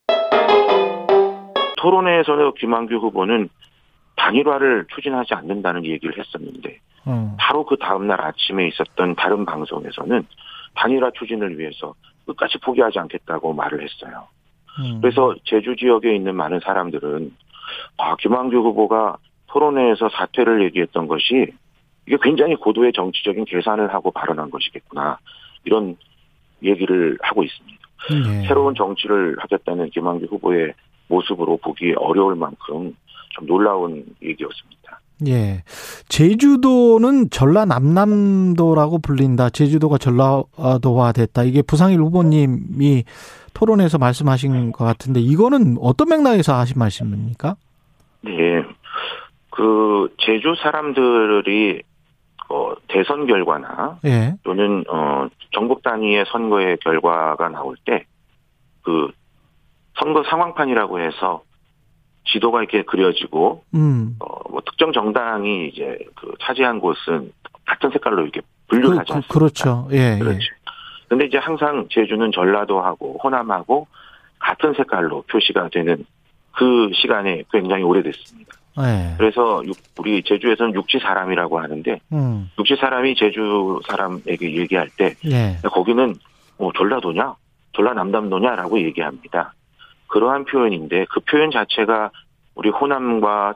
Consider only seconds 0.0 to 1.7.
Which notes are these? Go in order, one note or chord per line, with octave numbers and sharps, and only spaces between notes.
E5
D#3 A3 A#3
G#4 B4 C5
F3 G3 B4
G3
C#5